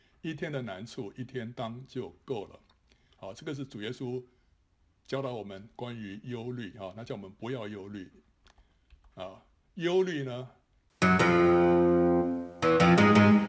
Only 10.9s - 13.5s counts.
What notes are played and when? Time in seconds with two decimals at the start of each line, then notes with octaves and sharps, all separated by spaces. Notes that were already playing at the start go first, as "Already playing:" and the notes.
11.02 F#2 F#3
11.19 F2 F3
12.62 E2 E3
12.80 F2 F3
12.98 G#2 G#3
13.15 G#2 G#3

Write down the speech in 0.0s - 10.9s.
一天的难处，一天当就够了。好，这个是主耶稣教导我们关于忧虑啊，那叫我们不要忧虑啊。忧虑呢，